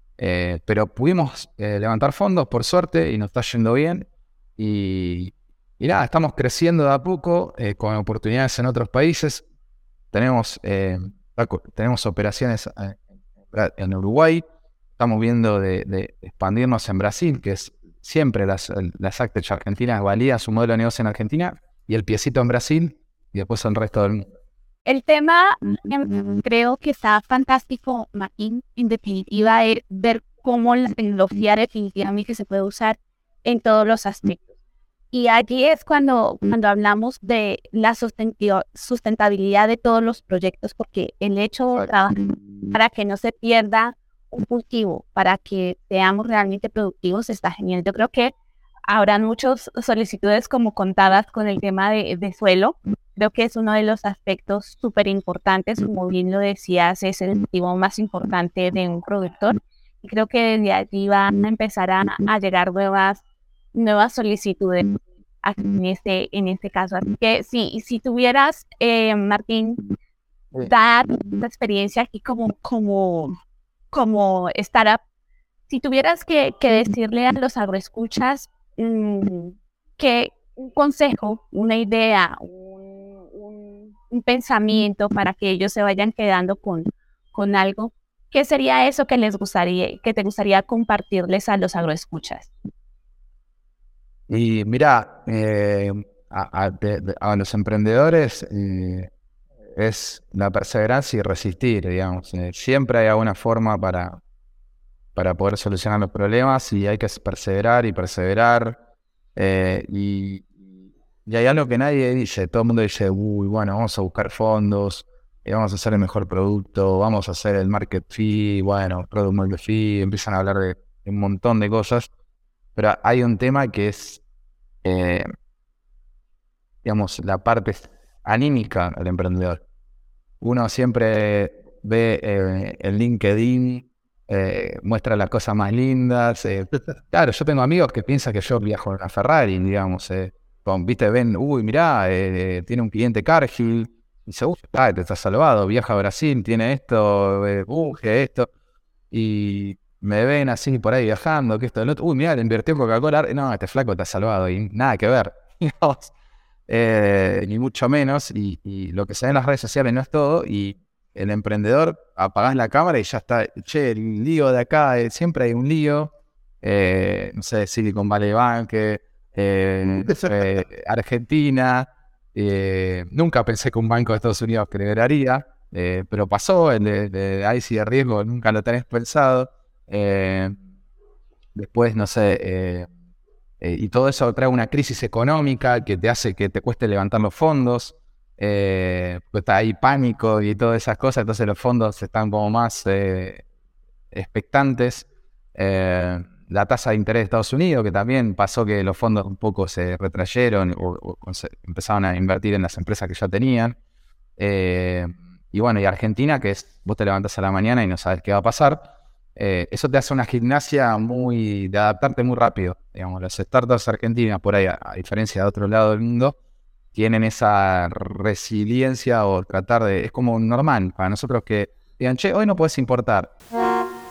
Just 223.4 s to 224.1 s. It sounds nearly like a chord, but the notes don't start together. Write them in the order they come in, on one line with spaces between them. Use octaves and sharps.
A#3 F#4 F4